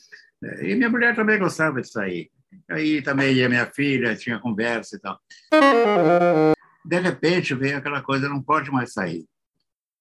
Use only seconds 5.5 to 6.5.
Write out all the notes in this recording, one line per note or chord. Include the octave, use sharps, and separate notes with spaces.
D#4
C#4
A#3
G#3
F3
D#3
F3
F3
D#3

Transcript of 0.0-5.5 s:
É, e minha mulher também gostava de sair. Aí também ia minha filha, tinha conversa e tal.